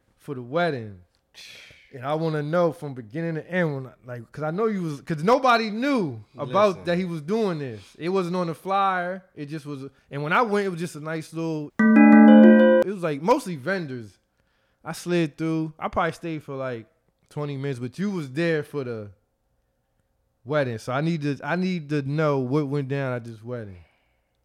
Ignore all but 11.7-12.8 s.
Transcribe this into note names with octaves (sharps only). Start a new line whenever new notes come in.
A3
D4
A3
C5
F4
C5